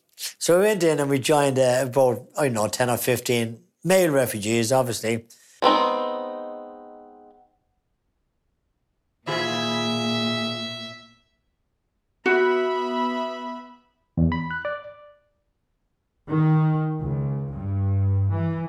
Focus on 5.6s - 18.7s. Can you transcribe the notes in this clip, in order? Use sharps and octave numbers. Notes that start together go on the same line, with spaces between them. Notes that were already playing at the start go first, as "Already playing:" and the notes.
G#3 B3 C4 D#4
A#2 D#3 F4 G#4 E5
B3 F#4 E5 B5
E2
B5
F#6
D5
D#3
C#2
G2
E3